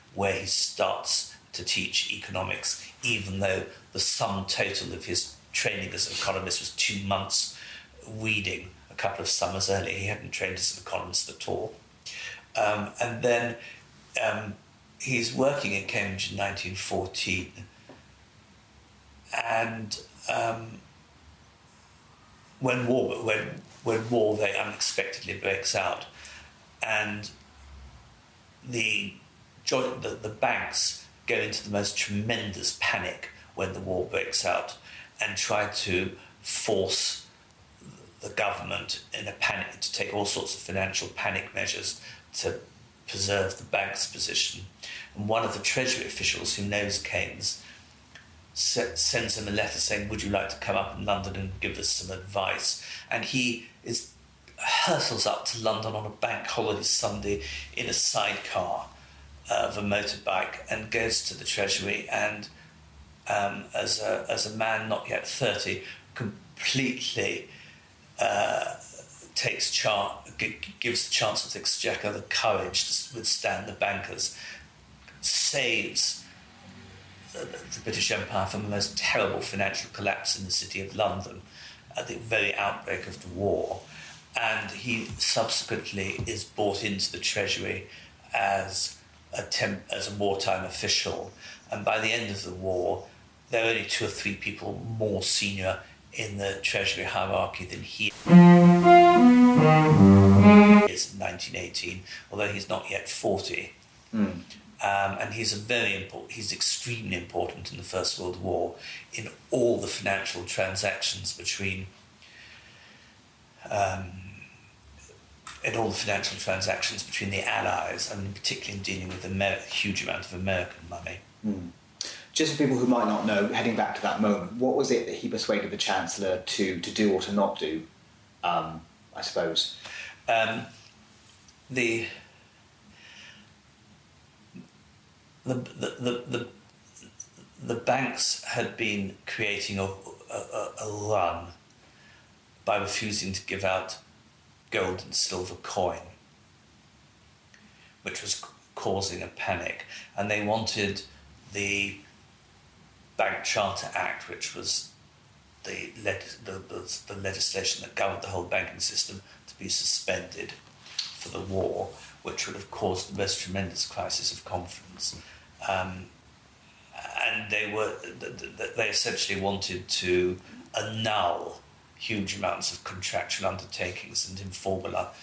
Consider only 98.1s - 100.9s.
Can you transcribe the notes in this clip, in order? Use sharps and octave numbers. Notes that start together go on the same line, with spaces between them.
F3
F4
B3
D#3
G2
G#3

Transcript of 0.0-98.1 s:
where he starts to teach economics, even though the sum total of his training as an economist was two months reading a couple of summers earlier. He hadn't trained as an economist at all. Um, and then um, he's working in Cambridge in 1914, and um, when war when when war very unexpectedly breaks out, and the the, the banks go into the most tremendous panic when the war breaks out, and try to force the government in a panic to take all sorts of financial panic measures to preserve the bank's position. And one of the Treasury officials who knows Keynes sends him a letter saying, Would you like to come up in London and give us some advice? And he is hurtles up to London on a bank holiday Sunday in a sidecar of a motorbike and goes to the Treasury and um, as, a, as a man not yet 30 completely uh, takes chance, gives the Chancellor of Exchequer the courage to withstand the bankers, saves the, the, British Empire from the most terrible financial collapse in the city of London at the very outbreak of the war. And he subsequently is brought into the Treasury as a, temp, as a wartime official. And by the end of the war, there are only two or three people more senior in the Treasury hierarchy than he